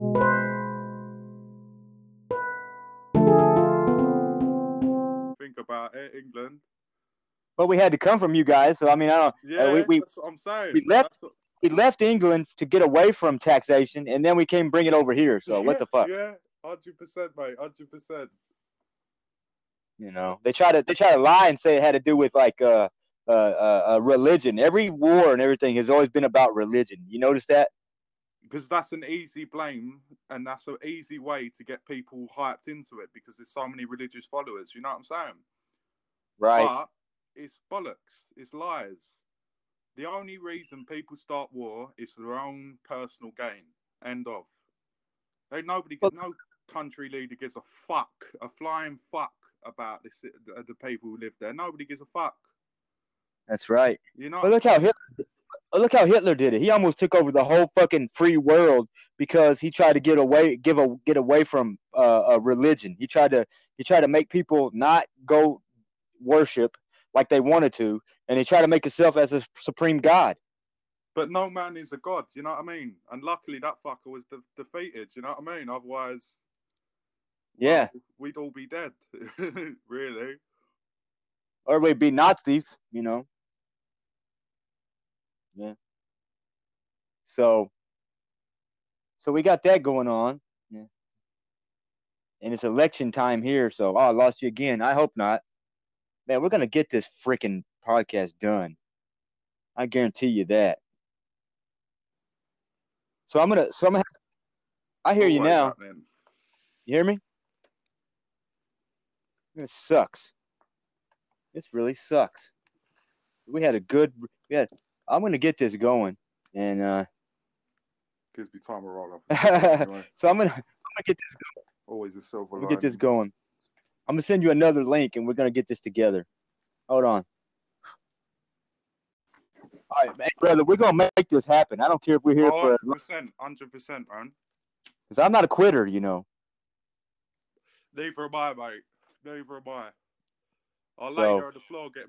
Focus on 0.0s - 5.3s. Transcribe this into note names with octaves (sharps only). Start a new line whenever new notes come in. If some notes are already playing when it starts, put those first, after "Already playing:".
Already playing: B2 G#3
B4
C5
B4
D3 F3 A3 A4
G#4
A4
F4
B3
C4
C4
C4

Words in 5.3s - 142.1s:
think about it, England. But we had to come from you guys, so I mean, I don't. Yeah, we- we- that's what I'm saying. we left- what- We left England to get away from taxation, and then we came bring it over here. So what the fuck? Yeah, hundred percent, mate. Hundred percent. You know, they try to they try to lie and say it had to do with like uh, uh, uh, uh religion. Every war and everything has always been about religion. You notice that? Because that's an easy blame, and that's an easy way to get people hyped into it. Because there's so many religious followers. You know what I'm saying? Right. But it's bollocks. It's lies. The only reason people start war is for their own personal gain. End of. They nobody, Well- no country leader gives a fuck, a flying fuck about this, the, the people who live there. Nobody gives a fuck. That's right. You know. But look how Hitler, look how Hitler did it. He almost took over the whole fucking free world because he tried to get away, give a get away from uh, a religion. He tried to he tried to make people not go worship like they wanted to, and they try to make itself as a supreme god. But no man is a god, you know what I mean? And luckily that fucker was de- defeated, you know what I mean? Otherwise, Yeah, well, we'd all be dead, really. or we'd be Nazis, you know. Yeah. So, so we got that going on. Yeah. And it's election time here, so oh, I lost you again. I hope not. Man, we're gonna get this freaking podcast done. I guarantee you that. So I'm gonna. So I'm gonna. Have, I hear you now. You hear me? It sucks. This really sucks. We had a good. We had. I'm gonna get this going, and uh, Gives me time to roll up. so I'm gonna. I'm gonna get this. Going. Always a silver get this going. I'm gonna send you another link, and we're gonna get this together. Hold on. All right, man, brother, we're gonna make this happen. I don't care if we're here for, hundred percent, hundred percent, man. because I'm not a quitter, you know. Neither am I, mate. for a I. I'll So- lay on the floor, get